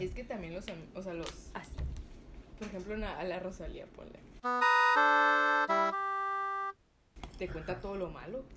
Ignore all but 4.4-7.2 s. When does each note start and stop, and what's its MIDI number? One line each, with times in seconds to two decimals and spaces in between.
4.44 4.60 59
4.61 4.95 71
4.61 4.95 82
4.61 4.95 87
4.96 5.64 62
4.96 5.64 69
4.96 5.64 72
5.69 5.89 55
5.69 5.89 64
5.69 5.89 76
5.92 6.70 67